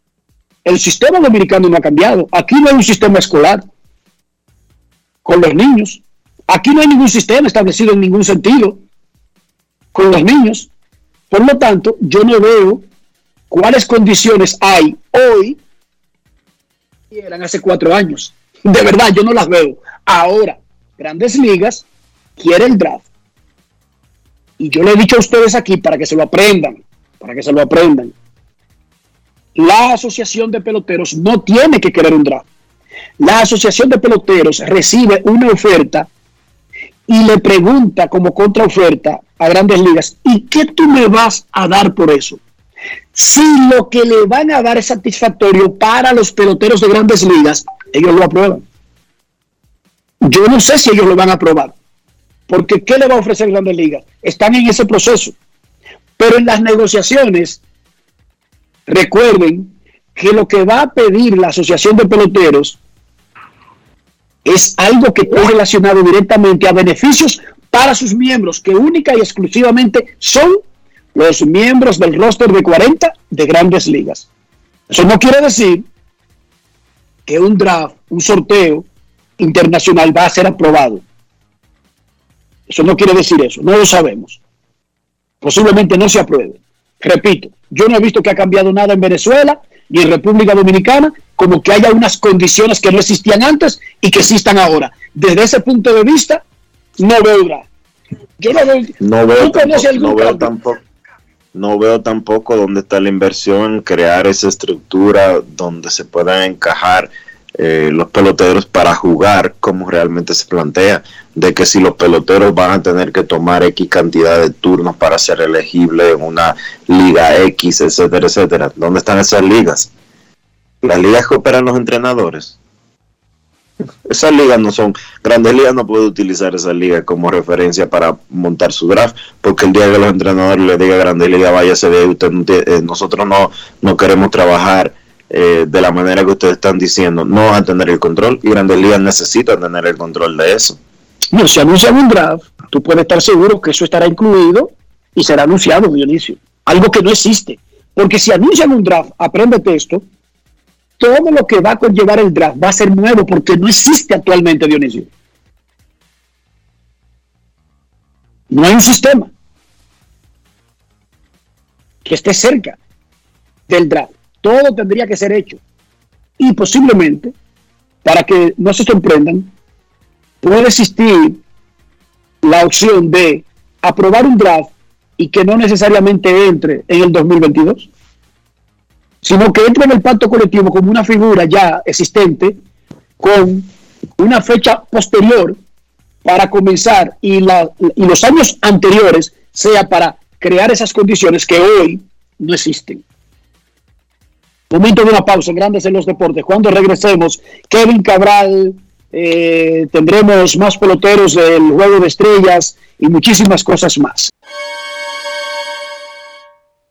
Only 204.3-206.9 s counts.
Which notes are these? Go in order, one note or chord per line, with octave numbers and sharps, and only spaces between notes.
D5 A#5 C#6 G6 G#6 C#7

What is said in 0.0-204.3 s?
El sistema dominicano no ha cambiado. Aquí no hay un sistema escolar con los niños. Aquí no hay ningún sistema establecido en ningún sentido con los niños. Por lo tanto, yo no veo cuáles condiciones hay hoy que eran hace cuatro años. De verdad, yo no las veo. Ahora, grandes ligas quiere el draft. Y yo le he dicho a ustedes aquí para que se lo aprendan, para que se lo aprendan. La asociación de peloteros no tiene que querer un draft. La asociación de peloteros recibe una oferta y le pregunta como contraoferta a grandes ligas, ¿y qué tú me vas a dar por eso? Si lo que le van a dar es satisfactorio para los peloteros de grandes ligas, ellos lo aprueban. Yo no sé si ellos lo van a aprobar, porque ¿qué le va a ofrecer grandes ligas? Están en ese proceso. Pero en las negociaciones, recuerden que lo que va a pedir la Asociación de Peloteros es algo que está relacionado directamente a beneficios para sus miembros, que única y exclusivamente son los miembros del roster de 40 de grandes ligas. Eso no quiere decir que un draft, un sorteo internacional va a ser aprobado. Eso no quiere decir eso, no lo sabemos. Posiblemente no se apruebe. Repito, yo no he visto que ha cambiado nada en Venezuela ni en República Dominicana, como que haya unas condiciones que no existían antes y que existan ahora. Desde ese punto de vista, no veo draft. Yo no veo. No veo, ¿Tú conoces tampoco, no veo tampoco. no veo tampoco dónde está la inversión en crear esa estructura donde se puedan encajar eh, los peloteros para jugar como realmente se plantea, de que si los peloteros van a tener que tomar X cantidad de turnos para ser elegibles en una liga X, etcétera, etcétera. ¿Dónde están esas ligas? Las ligas que operan los entrenadores. Esas ligas no son, Grandes Ligas no puede utilizar esas ligas como referencia para montar su draft, porque el día que los entrenadores le digan a Grandes Ligas, váyase de ahí, usted eh, nosotros no, no queremos trabajar eh, de la manera que ustedes están diciendo, no van a tener el control y Grandes Ligas necesitan tener el control de eso. No, si anuncian un draft, tú puedes estar seguro que eso estará incluido y será anunciado, Dionisio. Algo que no existe. Porque si anuncian un draft, apréndete esto, todo lo que va a conllevar el draft va a ser nuevo porque no existe actualmente, Dionisio. No hay un sistema que esté cerca del draft. Todo tendría que ser hecho. Y posiblemente, para que no se sorprendan, puede existir la opción de aprobar un draft y que no necesariamente entre en el 2022, sino que entre en el pacto colectivo como una figura ya existente con una fecha posterior para comenzar y, la- y los años anteriores sea para crear esas condiciones que hoy no existen. Momento de una pausa en Grandes en los Deportes. Cuando regresemos, Kevin Cabral, eh, tendremos más peloteros del Juego de Estrellas y muchísimas cosas más.